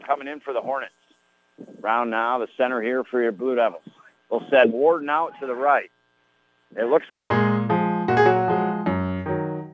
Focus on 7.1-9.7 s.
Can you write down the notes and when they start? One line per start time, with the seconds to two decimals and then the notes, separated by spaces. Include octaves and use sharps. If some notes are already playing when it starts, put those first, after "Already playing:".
7.30 A#2 G#3 G#4
7.69 F3 G#3
8.08 A#2 F#4
8.17 G#4
8.25 F#3 F#4
8.48 F3 G#3
8.86 F#2
9.26 D#3 F#3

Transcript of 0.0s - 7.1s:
coming in for the Hornets. Brown now, the center here for your Blue Devils. They'll send Warden out to the right. It looks